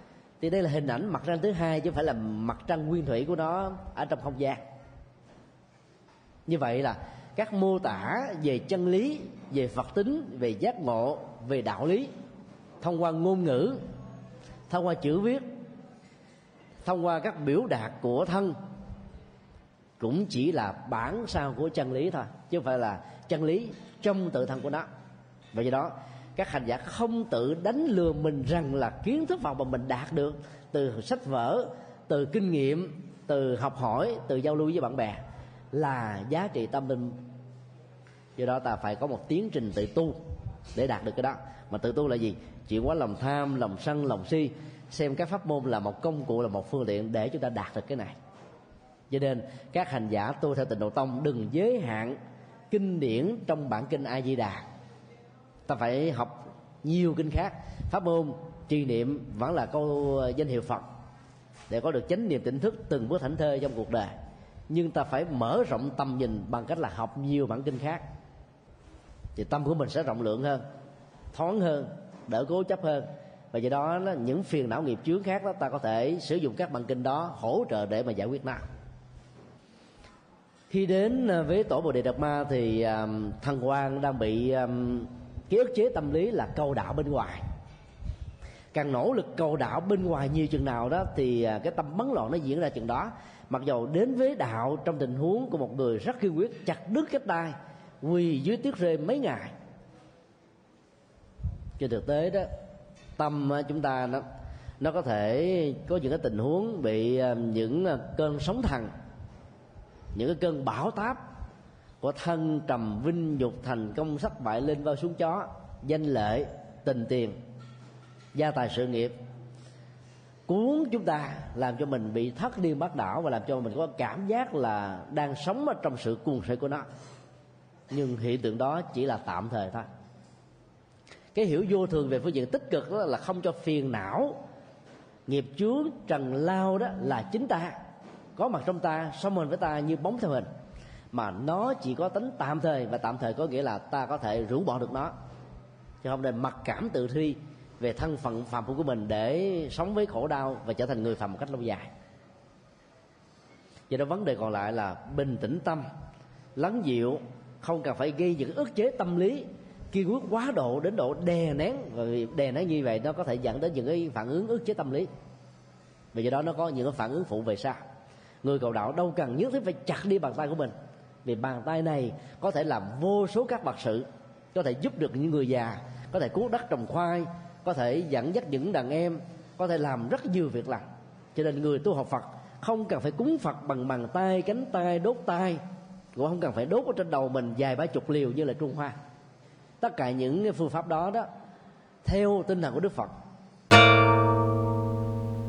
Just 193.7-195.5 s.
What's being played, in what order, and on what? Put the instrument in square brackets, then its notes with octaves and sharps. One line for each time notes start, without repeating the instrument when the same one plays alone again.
[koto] A2 A#3 D5 A#5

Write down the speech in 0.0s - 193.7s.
Thì đây là hình ảnh mặt trăng thứ hai chứ không phải là mặt trăng nguyên thủy của nó ở trong không gian. Như vậy là các mô tả về chân lý, về phật tính, về giác ngộ, về đạo lý, thông qua ngôn ngữ, thông qua chữ viết, thông qua các biểu đạt của thân, cũng chỉ là bản sao của chân lý thôi, chứ không phải là chân lý trong tự thân của nó và do đó, các hành giả không tự đánh lừa mình rằng là kiến thức học mà mình đạt được từ sách vở, từ kinh nghiệm, từ học hỏi, từ giao lưu với bạn bè là giá trị tâm linh. Do đó ta phải có một tiến trình tự tu để đạt được cái đó. Mà tự tu là gì? Chuyển quá lòng tham, lòng sân, lòng si, xem các pháp môn là một công cụ, là một phương tiện để chúng ta đạt được cái này. Cho nên, các hành giả tu theo tịnh độ tông đừng giới hạn kinh điển trong bản kinh a di đà ta phải học nhiều kinh khác. Pháp môn trì niệm vẫn là câu danh hiệu phật. Để có được chánh niệm tỉnh thức từng bước thảnh thơi trong cuộc đời. Nhưng ta phải mở rộng tầm nhìn bằng cách là học nhiều bản kinh khác. Thì tâm của mình sẽ rộng lượng hơn thoáng hơn đỡ cố chấp hơn. Và do đó những phiền não nghiệp chướng khác đó ta có thể sử dụng các bản kinh đó hỗ trợ để mà giải quyết nó. Khi đến à, với tổ bồ đề đạt ma thì à, thằng quan đang bị à, cái ức chế tâm lý là câu đạo bên ngoài. Càng nỗ lực cầu đạo bên ngoài nhiều chừng nào đó thì à, cái tâm bấn loạn nó diễn ra chừng đó. Mặc dầu đến với đạo trong tình huống của một người rất kiên quyết, chặt đứt cái tay, quỳ dưới tuyết rơi mấy ngày. Trên thực tế đó, tâm à, chúng ta nó nó có thể có những cái tình huống bị à, những cơn sóng thần, những cái cơn bão táp của thân trầm vinh nhục thành công sắc bại lên vào xuống chó, danh lợi tình tiền, gia tài sự nghiệp. Cuốn chúng ta làm cho mình bị thất điên bắt đảo và làm cho mình có cảm giác là đang sống ở trong sự cuồng say của nó. Nhưng hiện tượng đó chỉ là tạm thời thôi. Cái hiểu vô thường về phương diện tích cực đó là không cho phiền não. Nghiệp chướng trần lao đó là chính ta. Có mặt trong ta, sống hình với ta như bóng theo hình mà nó chỉ có tính tạm thời, và tạm thời có nghĩa là ta có thể rũ bỏ được nó. Chứ không nên mặc cảm tự thi về thân phận phạm phu của mình để sống với khổ đau và trở thành người phạm một cách lâu dài. Do đó vấn đề còn lại là bình tĩnh tâm, lắng dịu, không cần phải gây những ức chế tâm lý, kiên quyết quá độ đến độ đè nén. Rồi đè nén như vậy nó có thể dẫn đến những cái phản ứng ức chế tâm lý. Vì do đó nó có những cái phản ứng phụ về sau. Người cầu đạo đâu cần nhất thiết phải chặt đi bàn tay của mình vì bàn tay này có thể làm vô số các bậc sự có thể giúp được những người già có thể cuốn đất trồng khoai có thể dẫn dắt những đàn em có thể làm rất nhiều việc làm. Cho nên người tu học phật không cần phải cúng phật bằng bàn tay cánh tay đốt tay cũng không cần phải đốt ở trên đầu mình dài ba chục liều như là trung hoa. Tất cả những phương pháp đó đó theo tinh thần của đức phật.